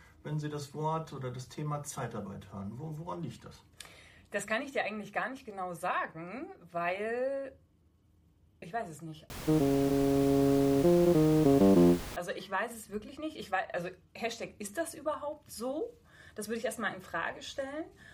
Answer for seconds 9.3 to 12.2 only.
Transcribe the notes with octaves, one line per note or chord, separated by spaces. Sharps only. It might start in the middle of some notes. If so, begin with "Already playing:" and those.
D#3
C#3
C#3
F3
F3
D#3
C#3
G2
F2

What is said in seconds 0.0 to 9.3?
wenn sie das Wort oder das Thema Zeitarbeit hören? Wo, woran liegt das? Das kann ich dir eigentlich gar nicht genau sagen, weil ich weiß es nicht.